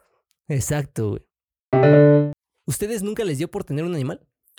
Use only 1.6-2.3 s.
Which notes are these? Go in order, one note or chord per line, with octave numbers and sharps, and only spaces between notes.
C3
D3
D3